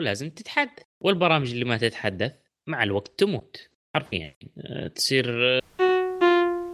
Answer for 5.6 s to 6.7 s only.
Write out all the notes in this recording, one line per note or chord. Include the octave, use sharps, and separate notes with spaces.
F#4
F4